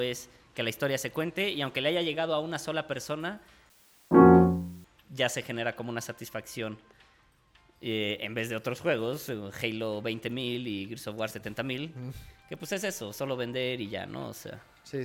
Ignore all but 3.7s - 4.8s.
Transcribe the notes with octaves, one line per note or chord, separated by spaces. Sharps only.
F2 F3 A#3 C#4 F#4